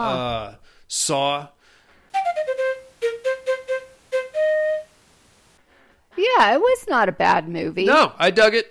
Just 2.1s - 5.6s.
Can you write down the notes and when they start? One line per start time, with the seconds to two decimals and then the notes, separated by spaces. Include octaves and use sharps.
2.14 G5
2.25 F5
2.36 D#5
2.47 C5
2.58 C5
3.02 A#4
3.25 C5
3.47 C5
3.68 C5
4.13 C5
4.35 D#5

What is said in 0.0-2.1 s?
uh, Saw.